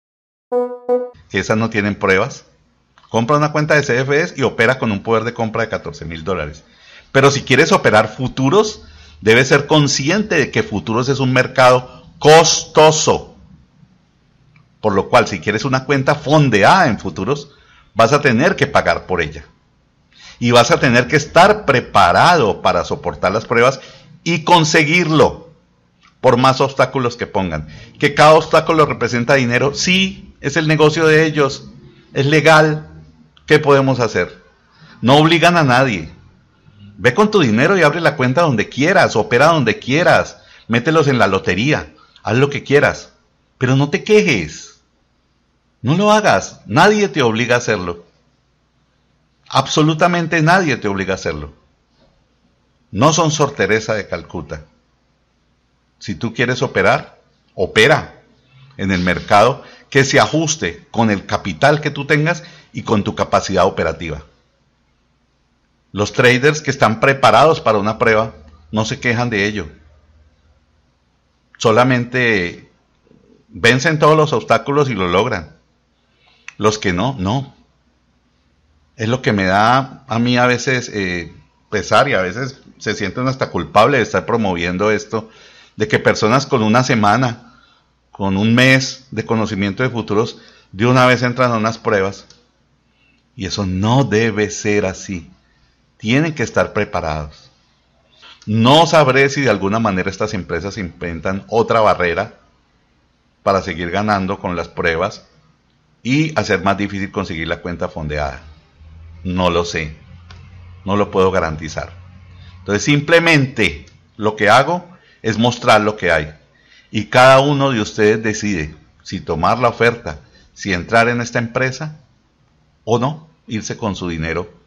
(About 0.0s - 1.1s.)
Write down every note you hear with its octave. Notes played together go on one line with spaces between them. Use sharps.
B3
B3